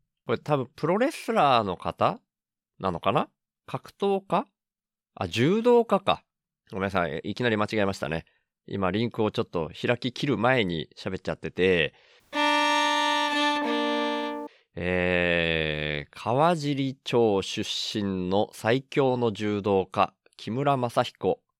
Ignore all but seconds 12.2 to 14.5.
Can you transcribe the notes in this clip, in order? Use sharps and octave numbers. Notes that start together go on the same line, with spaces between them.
D4 A#5
D4 A5
A#3 D4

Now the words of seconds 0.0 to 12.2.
これ多分プロレスラーの方？なのかな？格闘家？あ、柔道家か。ごめんなさい。いきなり間違えましたね。今、リンクをちょっと開き切る前に喋っちゃってて、